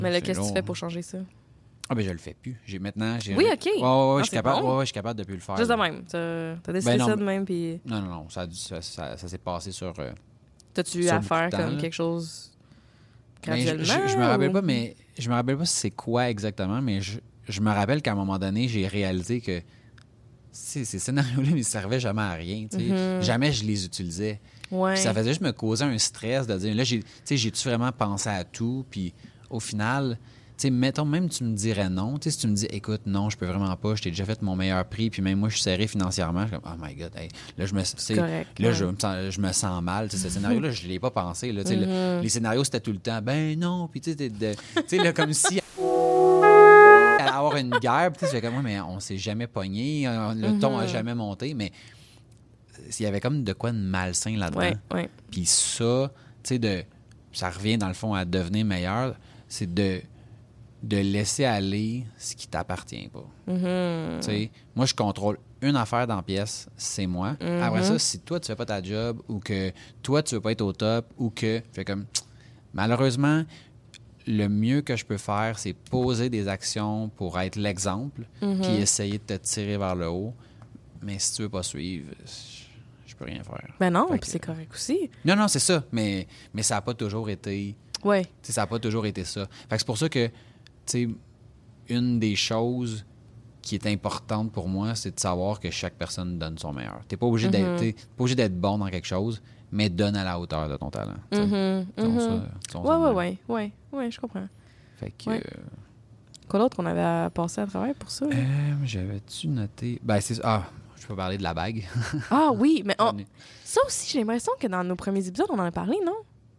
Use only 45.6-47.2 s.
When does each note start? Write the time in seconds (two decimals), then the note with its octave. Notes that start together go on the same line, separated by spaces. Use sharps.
45.79 E3 F#4
46.42 G#4
46.82 A#2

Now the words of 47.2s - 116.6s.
allait avoir une guerre, puis tu fais comme, mais on s'est jamais pogné, euh, le ton a jamais monté, mais il y avait comme de quoi de malsain là-dedans. Puis ça, tu sais, de, ça revient dans le fond à devenir meilleur, c'est de, de laisser aller ce qui t'appartient pas. Tu sais, moi, je contrôle une affaire dans la pièce, c'est moi. Après ça, si toi, tu fais pas ta job ou que toi, tu veux pas être au top ou que, je fais comme, malheureusement, le mieux que je peux faire, c'est poser des actions pour être l'exemple, puis essayer de te tirer vers le haut. Mais si tu veux pas suivre, je, je peux rien faire. Ben non, c'est correct aussi. non, non, c'est ça. Mais, mais ça n'a pas toujours été. Ouais. ça n'a pas toujours été ça. Fait que c'est pour ça que, sais, une des choses qui est importante pour moi, c'est de savoir que chaque personne donne son meilleur. T'es pas obligé d'être, obligé d'être bon dans quelque chose, mais donne à la hauteur de ton talent. tu Ouais, ouais, même. ouais, ouais, ouais, je comprends. Fait que, Ouais. Quoi d'autre qu'on avait à passer à travers pour ça? euh, j'avais-tu noté? Ben, c'est Ah, je peux parler de la bague. Ah oui, mais on- ça aussi, j'ai l'impression que dans nos premiers épisodes, on en a parlé, non?